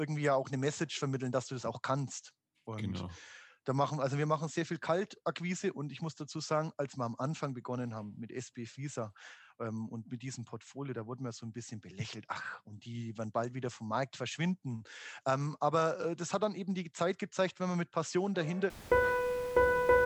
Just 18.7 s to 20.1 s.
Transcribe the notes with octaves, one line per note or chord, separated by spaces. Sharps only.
B4
B4
B4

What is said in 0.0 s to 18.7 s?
irgendwie ja auch eine Message vermitteln, dass du das auch kannst. Und genau. Da machen, also wir machen sehr viel Kaltakquise und ich muss dazu sagen, als wir am Anfang begonnen haben mit SB Visa ähm, und mit diesem Portfolio, da wurden wir so ein bisschen belächelt. Ach, und die werden bald wieder vom Markt verschwinden. Ähm, aber äh, das hat dann eben die Zeit gezeigt, wenn man mit Passion dahinter